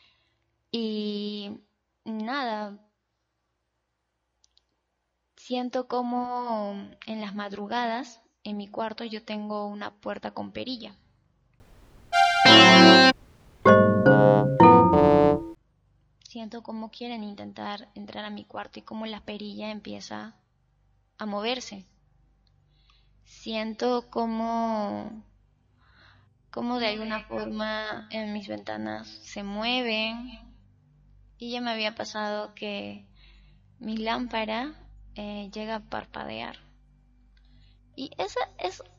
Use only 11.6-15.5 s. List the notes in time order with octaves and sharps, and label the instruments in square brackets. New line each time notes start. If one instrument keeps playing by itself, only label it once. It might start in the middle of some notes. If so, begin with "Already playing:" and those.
[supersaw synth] F5 G5
[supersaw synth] A2 F#3 E4 [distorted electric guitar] C4
[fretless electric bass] B1 G3 A3 [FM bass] G#2 [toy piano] G4 C5 D#5
[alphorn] G#2 [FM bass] C#3 [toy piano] C5
[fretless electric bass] F#2 F3 [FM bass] A2 [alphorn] B3 [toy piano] E4 A4
[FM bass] E1 [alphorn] D3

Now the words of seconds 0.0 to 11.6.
Y nada, Siento como en las madrugadas en mi cuarto yo tengo una puerta con perilla.